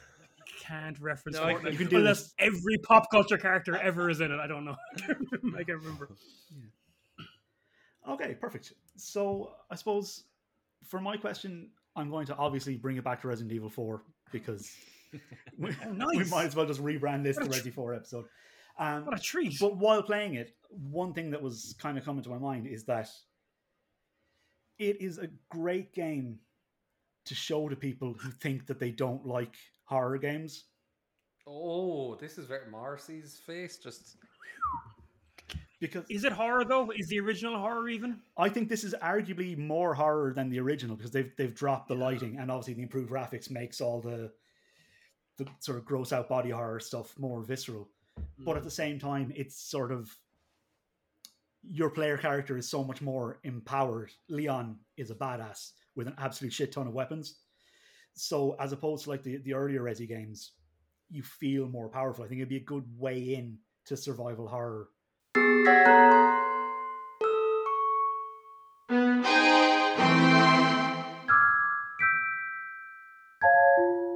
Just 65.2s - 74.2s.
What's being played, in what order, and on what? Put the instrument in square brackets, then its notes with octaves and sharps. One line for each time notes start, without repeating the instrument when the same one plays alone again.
[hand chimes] B3 G4 G#4 E6 A6 C7
C#5 F#5 E6 G#6 A#6 B6
B3 A4 A#5 F#6
C6
A4 E6
C#6
[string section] B3
D#4 G#4 C5 G5
E3 A3 C4 G5 C6
[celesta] D6 E6 F6 G#6
E6 G6 B6 D7
C#5 F5 A5 G#6
F4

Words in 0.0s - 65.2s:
Can't reference No, Fortnite you can do unless this. every pop culture character ever is in it. I don't know. I can't remember. Okay, perfect. So I suppose for my question, I'm going to obviously bring it back to Resident Evil 4 because we, oh, we nice. might as well just rebrand this to Resident 4 episode. Um, What a treat! but while playing it, one thing that was kind of coming to my mind is that it is a great game to show to people who think that they don't like horror games. Oh, this is very Marcy's face. Just Because Is it horror though? Is the original horror even? I think this is arguably more horror than the original because they've they've dropped the lighting and obviously the improved graphics makes all the the sort of gross out body horror stuff more visceral. Mm. But at the same time, it's sort of your player character is so much more empowered. Leon is a badass with an absolute shit ton of weapons. So as opposed to like the, the earlier Resi games, you feel more powerful. I think it'd be a good way in to survival horror